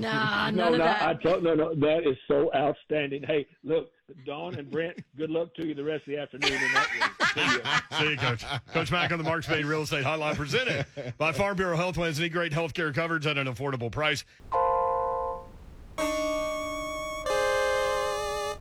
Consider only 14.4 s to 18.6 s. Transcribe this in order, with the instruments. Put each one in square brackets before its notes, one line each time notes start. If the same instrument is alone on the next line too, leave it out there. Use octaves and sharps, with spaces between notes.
[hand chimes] A#4 C5 F5 A5 B5 C6
[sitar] D4 D#4 [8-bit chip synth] C#6
[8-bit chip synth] G#4 D5 [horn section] C5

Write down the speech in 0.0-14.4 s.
Nah, none no, of no, that. I told, no, no, that is so outstanding. Hey, look, Don and Brent, good luck to you the rest of the afternoon. In that. See ya. See you, Coach. Coach Mac on the Mark Spain Real Estate Hotline presented by Farm Bureau Health Plans. Need great health care coverage at an affordable price.